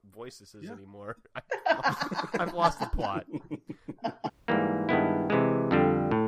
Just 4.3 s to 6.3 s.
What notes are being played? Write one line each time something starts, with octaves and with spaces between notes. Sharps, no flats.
G#2 E3 G3 A#3
G2 D#3 G#3 B3 E4
C3 E3 G#3
F2 D3 G3
A2